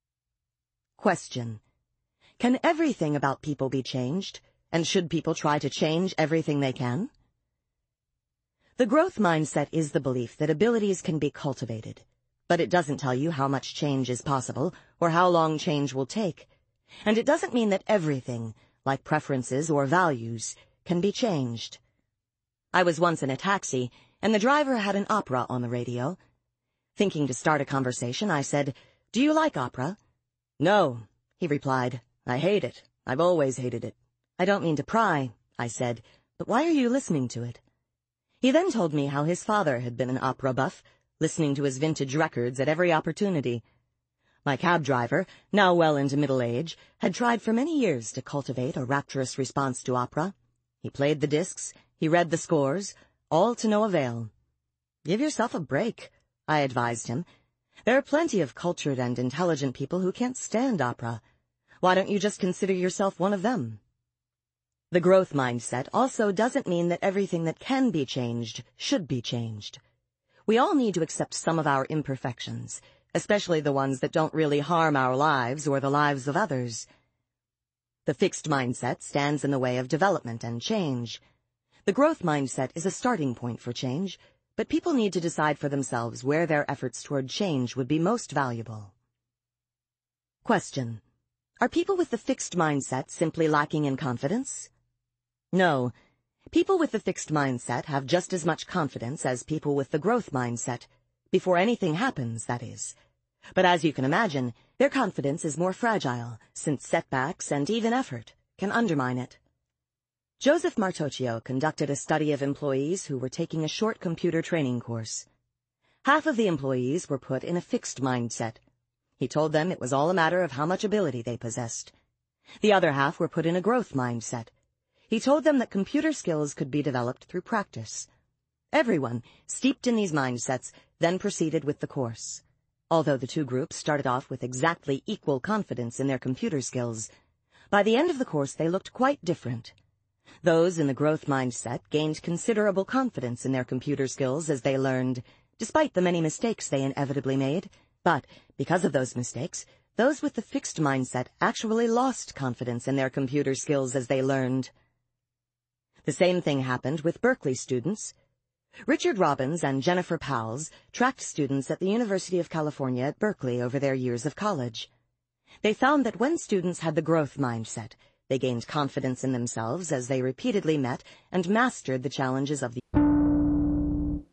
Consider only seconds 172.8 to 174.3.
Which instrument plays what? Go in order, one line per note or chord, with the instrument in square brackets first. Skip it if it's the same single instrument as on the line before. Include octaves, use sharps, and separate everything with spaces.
[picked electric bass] D1 A#1 D4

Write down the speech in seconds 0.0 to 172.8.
Question. Can everything about people be changed? And should people try to change everything they can? The growth mindset is the belief that abilities can be cultivated, but it doesn't tell you how much change is possible or how long change will take. And it doesn't mean that everything, like preferences or values, can be changed. I was once in a taxi, and the driver had an opera on the radio. Thinking to start a conversation, I said, Do you like opera? No, he replied. I hate it. I've always hated it. I don't mean to pry, I said, but why are you listening to it? He then told me how his father had been an opera buff, listening to his vintage records at every opportunity. My cab driver, now well into middle age, had tried for many years to cultivate a rapturous response to opera. He played the discs, he read the scores, all to no avail. Give yourself a break, I advised him. There are plenty of cultured and intelligent people who can't stand opera. Why don't you just consider yourself one of them? The growth mindset also doesn't mean that everything that can be changed should be changed. We all need to accept some of our imperfections, especially the ones that don't really harm our lives or the lives of others. The fixed mindset stands in the way of development and change. The growth mindset is a starting point for change, but people need to decide for themselves where their efforts toward change would be most valuable. Question. Are people with the fixed mindset simply lacking in confidence? No. People with the fixed mindset have just as much confidence as people with the growth mindset. Before anything happens, that is. But as you can imagine, their confidence is more fragile, since setbacks and even effort can undermine it. Joseph Martocchio conducted a study of employees who were taking a short computer training course. Half of the employees were put in a fixed mindset. He told them it was all a matter of how much ability they possessed. The other half were put in a growth mindset. He told them that computer skills could be developed through practice. Everyone, steeped in these mindsets, then proceeded with the course. Although the two groups started off with exactly equal confidence in their computer skills, by the end of the course they looked quite different. Those in the growth mindset gained considerable confidence in their computer skills as they learned, despite the many mistakes they inevitably made. But, because of those mistakes, those with the fixed mindset actually lost confidence in their computer skills as they learned. The same thing happened with Berkeley students. Richard Robins and Jennifer Powles tracked students at the University of California at Berkeley over their years of college. They found that when students had the growth mindset, they gained confidence in themselves as they repeatedly met and mastered the challenges of the